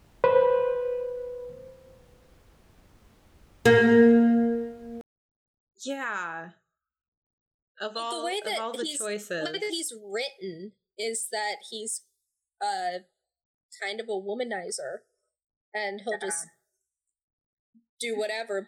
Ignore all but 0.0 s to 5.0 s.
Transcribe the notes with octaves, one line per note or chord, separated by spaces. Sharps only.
B4 C5
A#3